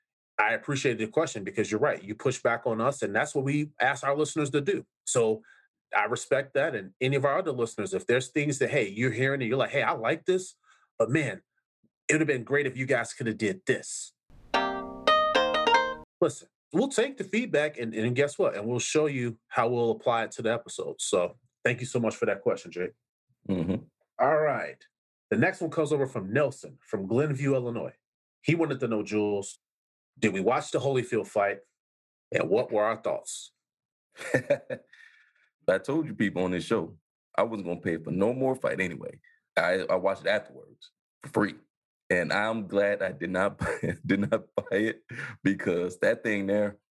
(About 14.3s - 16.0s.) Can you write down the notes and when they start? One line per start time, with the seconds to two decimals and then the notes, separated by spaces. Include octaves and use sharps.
14.54 C3 G3 A#3 G4
15.07 D#5
15.35 D#3 A#3 C5
15.54 D#5
15.67 A#4
15.74 C5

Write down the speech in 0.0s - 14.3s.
I appreciate the question because you're right. You push back on us, and that's what we ask our listeners to do. So I respect that. And any of our other listeners, if there's things that, hey, you're hearing and you're like, hey, I like this, but man, it would have been great if you guys could have did this.